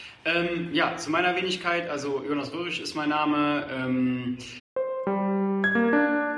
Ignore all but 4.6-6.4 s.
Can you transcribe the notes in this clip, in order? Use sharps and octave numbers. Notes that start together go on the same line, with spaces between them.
C5
G3
G#6
A#3
D4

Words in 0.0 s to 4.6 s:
ähm, ja, zu meiner Wenigkeit, also Jonas Röhrig ist mein Name, ähm,